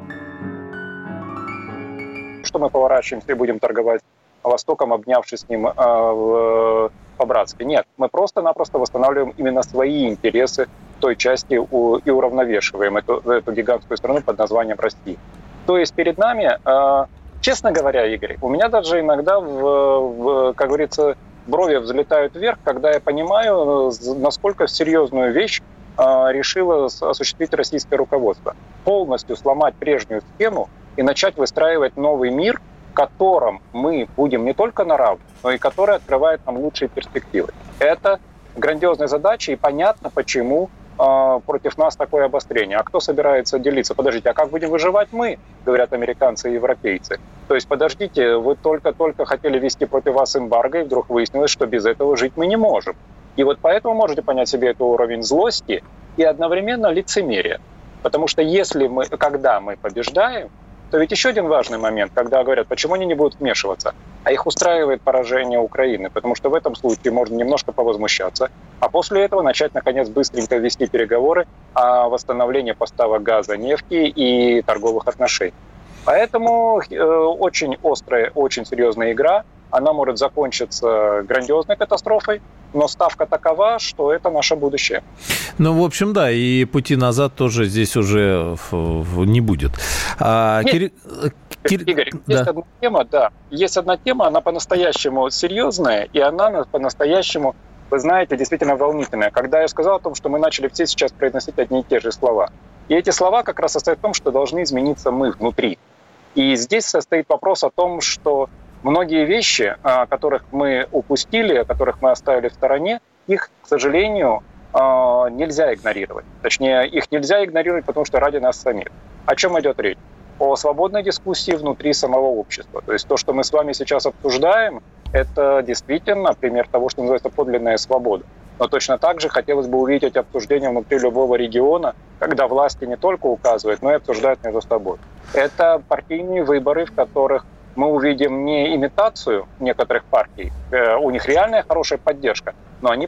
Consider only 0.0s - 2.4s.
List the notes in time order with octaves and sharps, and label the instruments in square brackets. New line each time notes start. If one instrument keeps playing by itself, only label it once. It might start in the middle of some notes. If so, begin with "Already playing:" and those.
Already playing: [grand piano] F#2 D3 A3
A6
F#2 C#3 F#3
F#6
G#2 F#3 C#4 E4
C#6
D6
E6
C#7
D7
A2 G#3 C#4
C#7
D7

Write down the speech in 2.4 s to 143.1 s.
что мы поворачиваемся и будем торговать Востоком, обнявшись с ним э, по-братски. Нет, мы просто-напросто восстанавливаем именно свои интересы в той части и уравновешиваем эту, эту гигантскую страну под названием Россия. То есть перед нами, э, честно говоря, Игорь, у меня даже иногда, в, в, как говорится, брови взлетают вверх, когда я понимаю, насколько серьезную вещь а, решило осуществить российское руководство. Полностью сломать прежнюю схему и начать выстраивать новый мир, в котором мы будем не только на равных, но и который открывает нам лучшие перспективы. Это грандиозная задача, и понятно, почему э, против нас такое обострение. А кто собирается делиться? Подождите, а как будем выживать мы, говорят американцы и европейцы. То есть, подождите, вы только-только хотели вести против вас эмбарго, и вдруг выяснилось, что без этого жить мы не можем. И вот поэтому можете понять себе это уровень злости и одновременно лицемерия. Потому что если мы, когда мы побеждаем, то ведь еще один важный момент, когда говорят, почему они не будут вмешиваться, а их устраивает поражение Украины, потому что в этом случае можно немножко повозмущаться, а после этого начать, наконец, быстренько вести переговоры о восстановлении поставок газа, нефти и торговых отношений. Поэтому э, очень острая, очень серьезная игра– она может закончиться грандиозной катастрофой, но ставка такова, что это наше будущее. Ну, в общем, да, и пути назад тоже здесь уже не будет. А, Нет, Кир... Кир... Игорь, да. есть одна тема, да, есть одна тема, она по-настоящему серьезная, и она по-настоящему, вы знаете, действительно волнительная. Когда я сказал о том, что мы начали все сейчас произносить одни и те же слова, и эти слова как раз состоят в том, что должны измениться мы внутри. И здесь состоит вопрос о том, что многие вещи, а, которых мы упустили, которых мы оставили в стороне, их, к сожалению, а, нельзя игнорировать. Точнее, их нельзя игнорировать, потому что ради нас самих. О чем идет речь? О свободной дискуссии внутри самого общества. То есть то, что мы с вами сейчас обсуждаем, это действительно пример того, что называется подлинная свобода. Но точно так же хотелось бы увидеть эти обсуждения внутри любого региона, когда власти не только указывают, но и обсуждают между собой. Это партийные выборы, в которых мы увидим не имитацию некоторых партий, э, у них реальная хорошая поддержка, но они